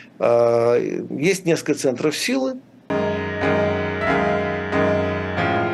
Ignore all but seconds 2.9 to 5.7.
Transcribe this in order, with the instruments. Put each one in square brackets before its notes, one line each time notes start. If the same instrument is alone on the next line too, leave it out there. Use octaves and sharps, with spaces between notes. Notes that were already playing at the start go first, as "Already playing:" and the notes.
Already playing: [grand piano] F#2 D#3 G#3 A#5
F#2 D#3 G#3
E5
F#2 D#3 G#3 F5
F#2 D#3 G#3
A2 F3 G#3 F5